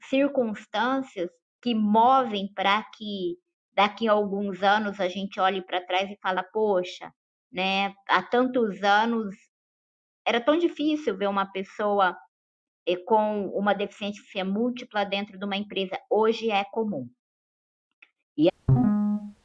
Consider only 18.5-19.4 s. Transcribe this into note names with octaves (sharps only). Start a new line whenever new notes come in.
C3
B3
G#3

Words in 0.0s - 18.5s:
circunstâncias que movem para que daqui a alguns anos a gente olhe para trás e fala, poxa, né, há tantos anos era tão difícil ver uma pessoa com uma deficiência múltipla dentro de uma empresa. Hoje é comum. E